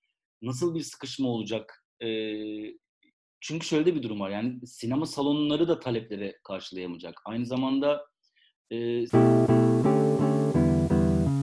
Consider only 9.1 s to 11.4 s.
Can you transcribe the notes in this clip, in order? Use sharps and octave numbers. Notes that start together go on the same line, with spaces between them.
B2 A3 E4 G4
B2 A3 E4 G4
D3 A3 C#4 G4
D3 A3 C#4 G4
E2 D3 G3 B3 E4
E2 D3 G3 B3 E4
C#3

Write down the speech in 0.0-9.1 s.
nasıl bir sıkışma olacak? E, çünkü şöyle bir durum var. Yani sinema salonları da talepleri karşılayamayacak. Aynı zamanda e,